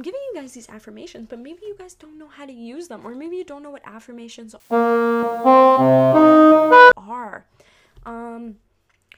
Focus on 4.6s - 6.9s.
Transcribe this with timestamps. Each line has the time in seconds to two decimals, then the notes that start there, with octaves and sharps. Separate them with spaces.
4.72 A#3
5.45 C4
5.79 C3
6.14 D#4
6.71 B4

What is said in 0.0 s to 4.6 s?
giving you guys these affirmations, but maybe you guys don't know how to use them or maybe you don't know what affirmations